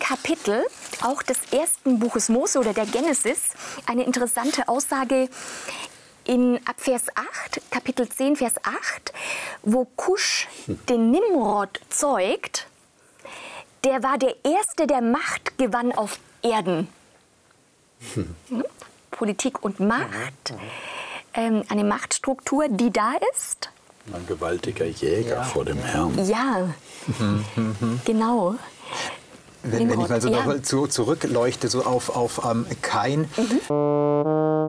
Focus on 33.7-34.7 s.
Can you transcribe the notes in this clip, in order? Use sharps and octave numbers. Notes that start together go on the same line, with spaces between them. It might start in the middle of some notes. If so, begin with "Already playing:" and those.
Already playing: D3
D#3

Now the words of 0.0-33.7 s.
Kapitel auch des ersten Buches Mose oder der Genesis eine interessante Aussage in Abvers 8, Kapitel 10, Vers 8, wo Kusch den Nimrod zeugt, der war der Erste, der Macht gewann auf Erden. Hm? Politik und Macht, ähm, eine Machtstruktur, die da ist. Ein gewaltiger Jäger ja. vor dem Herrn. Ja, genau. Wenn, wenn, ich mal so ja. noch zu, zurückleuchte, so auf, auf ähm, Kain, mhm.